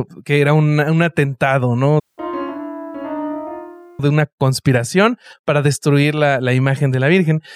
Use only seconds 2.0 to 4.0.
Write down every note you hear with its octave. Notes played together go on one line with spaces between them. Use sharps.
D#4 F4
C#4
D4 E4
C#4
D4 D#4
D4
E4
F4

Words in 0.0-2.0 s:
que era un, un atentado, ¿no?